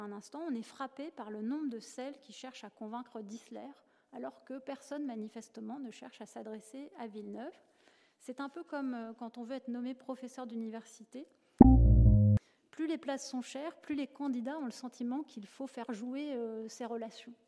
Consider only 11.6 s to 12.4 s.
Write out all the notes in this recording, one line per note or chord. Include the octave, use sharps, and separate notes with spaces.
A#3
A#1 C4
G#2
G#2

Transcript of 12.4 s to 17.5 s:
plus les places sont chères, plus les candidats ont le sentiment qu'il faut faire jouer euh, ces relations.